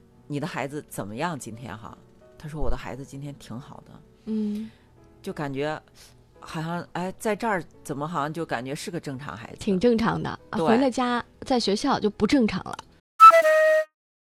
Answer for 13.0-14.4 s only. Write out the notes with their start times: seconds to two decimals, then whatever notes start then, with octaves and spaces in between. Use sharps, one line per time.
13.20 E6
13.32 E5
13.43 D#5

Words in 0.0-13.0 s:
你的孩子怎么样？今天哈？他说我的孩子今天挺好的。嗯，就感觉好像哎，在这儿怎么好像就感觉是个正常孩子，挺正常的。回了家在学校就不正常了。